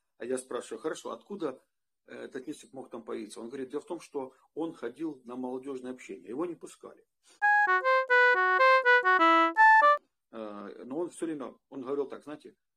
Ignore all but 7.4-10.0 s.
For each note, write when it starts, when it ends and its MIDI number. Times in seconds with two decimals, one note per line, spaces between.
7.43 7.65 80
7.67 7.77 66
7.83 8.00 72
8.10 8.34 71
8.35 8.55 66
8.59 8.77 72
8.85 8.97 71
9.05 9.15 66
9.20 9.46 64
9.58 9.78 81
9.82 9.93 74